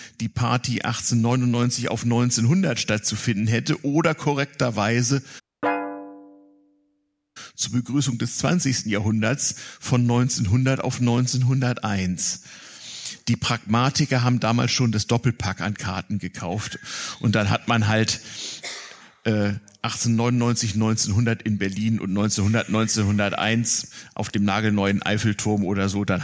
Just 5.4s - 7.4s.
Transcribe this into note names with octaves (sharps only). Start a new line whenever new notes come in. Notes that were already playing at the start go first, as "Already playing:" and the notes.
D4 B4 D5 F5 G#5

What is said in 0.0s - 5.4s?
die Party 1899 auf 1900 stattzufinden hätte oder korrekterweise